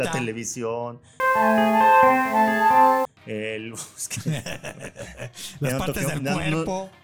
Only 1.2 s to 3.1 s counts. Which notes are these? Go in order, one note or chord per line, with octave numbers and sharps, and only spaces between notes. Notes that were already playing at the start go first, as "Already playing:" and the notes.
Already playing: C5
A3 A5
G#5
G#4
A5
C5
C4
A3
A5
G#4
A5
C4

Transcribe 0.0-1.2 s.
la televisión.